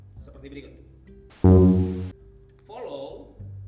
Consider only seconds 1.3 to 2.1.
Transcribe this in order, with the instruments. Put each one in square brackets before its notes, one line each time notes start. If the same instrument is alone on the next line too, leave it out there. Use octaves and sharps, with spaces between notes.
[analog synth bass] F#2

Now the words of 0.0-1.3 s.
seperti berikut.